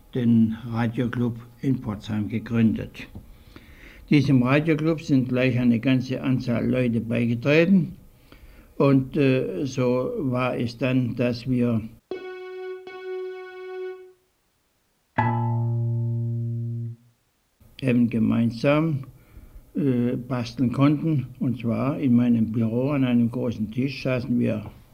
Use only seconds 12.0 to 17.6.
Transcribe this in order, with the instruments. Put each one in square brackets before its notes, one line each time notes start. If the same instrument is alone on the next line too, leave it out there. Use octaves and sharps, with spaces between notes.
[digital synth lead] F#4
F#4
[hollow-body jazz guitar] A#2 E5 G#5 A5 B5